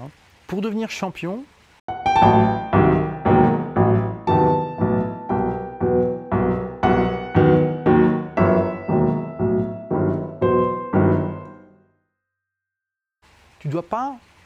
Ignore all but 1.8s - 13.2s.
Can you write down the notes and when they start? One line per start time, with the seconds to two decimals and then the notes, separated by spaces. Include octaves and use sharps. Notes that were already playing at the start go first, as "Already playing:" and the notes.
1.88 F#5
2.06 G5
2.16 A5
2.22 A1 A2 F#3 G5
2.73 C2 C3 D#3 F#3
3.25 E1 D#2 D#3 F#3
3.76 A1 A2 F#3
4.27 E2 C3 D#3 F#3 A5
4.78 B1 A2 E3
5.29 C2 B2 F#3 G5
5.81 E2 B2 F#3
6.32 C2 B2 F#3
6.83 C2 B2 F#3 F#5
7.35 E2 D#3 F#3
7.86 D#2 D#3 F#3
8.37 G1 F#2 E3 E5
8.88 E1 D#2 D#3 F#3
9.39 B1 A2 F#3
9.90 G1 G2 D#3 F#3
10.41 E2 B2 F#3 C5
10.93 G1 G2 D#3 F#3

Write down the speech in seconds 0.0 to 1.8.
Hein. Pour devenir champion,